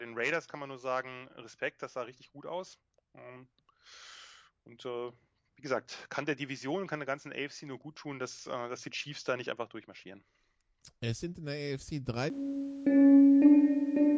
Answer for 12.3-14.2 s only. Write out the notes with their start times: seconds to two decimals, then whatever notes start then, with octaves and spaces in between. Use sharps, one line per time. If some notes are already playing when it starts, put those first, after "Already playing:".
Already playing: C#4
12.86 C#4
13.42 D4
13.96 D4